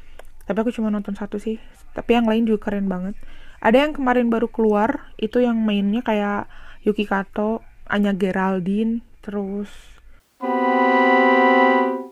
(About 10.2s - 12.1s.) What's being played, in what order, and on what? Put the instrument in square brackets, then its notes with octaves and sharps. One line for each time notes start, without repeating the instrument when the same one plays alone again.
[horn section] B3 C4 F#4 G4 F#5 B5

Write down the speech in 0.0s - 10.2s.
Tapi aku cuma nonton satu sih, tapi yang lain juga keren banget. Ada yang kemarin baru keluar, itu yang mainnya kayak Yuki Kato, Anya Geraldine, terus